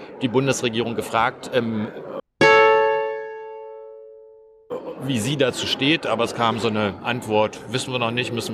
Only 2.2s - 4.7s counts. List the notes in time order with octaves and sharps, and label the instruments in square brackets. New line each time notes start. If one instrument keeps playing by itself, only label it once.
[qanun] A4 C#5